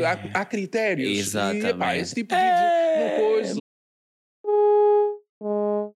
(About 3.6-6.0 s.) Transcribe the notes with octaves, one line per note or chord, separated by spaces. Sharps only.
G#4
G#3